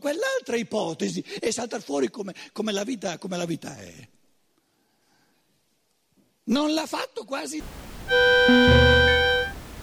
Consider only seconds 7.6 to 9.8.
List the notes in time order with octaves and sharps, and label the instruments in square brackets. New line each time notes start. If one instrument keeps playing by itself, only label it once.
[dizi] B4 [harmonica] G5
[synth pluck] B3
D#2 B2 C5
A6 C#7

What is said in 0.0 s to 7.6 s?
quell'altra ipotesi e saltare fuori come, come, la, vita, come la vita è. Non l'ha fatto quasi